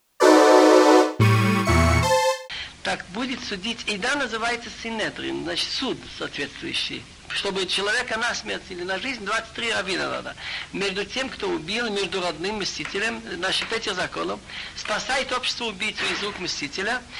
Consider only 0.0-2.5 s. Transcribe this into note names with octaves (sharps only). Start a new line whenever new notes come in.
D#4 F#4 A4 B4 C5 D5
A2 G3 C#6 D#7
E2 A#2 E5 C#6 C#7
C5 A5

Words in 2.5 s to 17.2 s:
так будет судить, и да, называется синедрин, значит, суд соответствующий чтобы человека на смерть или на жизнь 23 равина надо. Между тем, кто убил, между родным мстителем, значит, этих законов, спасает общество убийцу из рук мстителя,